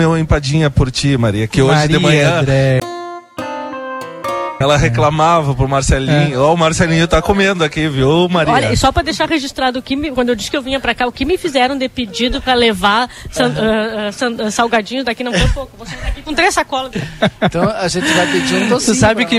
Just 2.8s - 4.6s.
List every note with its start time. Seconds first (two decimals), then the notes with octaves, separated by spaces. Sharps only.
2.82 F4
3.38 C4 D4 D#4
3.73 C5
4.01 E3
4.24 D#4 F4 C#5 D6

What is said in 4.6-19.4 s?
ela reclamava pro Marcelinho. Ó, o Marcelinho tá comendo aqui, viu, Ô, Maria? Olha, e só pra deixar registrado o que me- quando eu disse que eu vinha pra cá, o que me fizeram de pedido pra levar san- ah, san- ah, salgadinhos daqui não foi pouco. Você tá aqui com três sacolas. Então a gente vai pedir um Tu docinho. sabe pra que